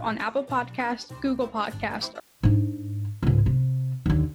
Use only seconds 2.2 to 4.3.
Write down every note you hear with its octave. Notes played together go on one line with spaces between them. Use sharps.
G#2 D4
C#2 G#2
C3
D#2 D3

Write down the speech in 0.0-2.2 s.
on Apple Podcast, Google Podcast,